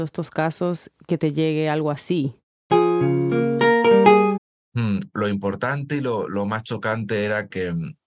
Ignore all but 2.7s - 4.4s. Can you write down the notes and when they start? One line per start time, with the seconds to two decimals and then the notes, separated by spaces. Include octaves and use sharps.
2.71 F3 G#4
3.01 C#3
3.32 A#3
3.61 A#3 A#4
3.85 A#4
3.91 G3
4.06 G#4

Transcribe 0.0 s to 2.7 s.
estos casos que te llegue algo así?